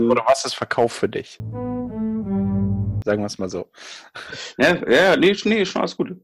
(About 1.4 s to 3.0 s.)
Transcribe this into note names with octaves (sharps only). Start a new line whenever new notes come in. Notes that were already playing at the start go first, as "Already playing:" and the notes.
Already playing: A1 G2
B3
A3
A1 G2 G3